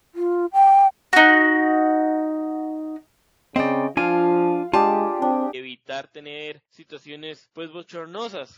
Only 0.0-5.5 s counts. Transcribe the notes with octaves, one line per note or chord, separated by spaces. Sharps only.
F4
G5
D#4 F#4
C#3 C4 D5 D#5 G5
F3 D4 F4 F5 G#5
G#3 D4 F4 G4 G#4 A5
C4 D4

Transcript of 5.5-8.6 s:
evitar tener situaciones pues bochornosas